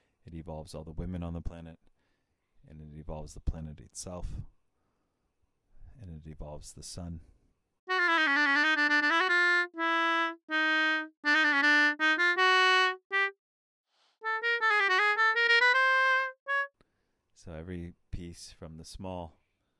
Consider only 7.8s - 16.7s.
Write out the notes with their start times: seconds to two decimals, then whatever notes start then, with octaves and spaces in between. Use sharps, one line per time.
7.89 F#4
7.99 F4
8.08 E4
8.18 D#4
8.27 C#4
8.36 D4
8.46 C#4
8.55 D4
8.64 D#4
8.76 D4
8.90 D4
9.02 D4
9.11 E4
9.20 F#4
9.29 F4
9.76 E4
10.51 D#4
11.25 D4
11.35 D#4
11.44 D4
11.53 C#4
11.63 D4
12.00 D#4
12.18 F4
12.38 F#4
13.12 G4
14.24 A4
14.43 A#4
14.61 A4
14.71 G#4
14.80 G4
14.89 F#4
14.99 G#4
15.17 A4
15.36 A#4
15.48 A#4
15.61 B4
15.74 C5
16.48 C#5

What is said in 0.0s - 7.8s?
it evolves all the women on the planet, and it evolves the planet itself, and it evolves the sun.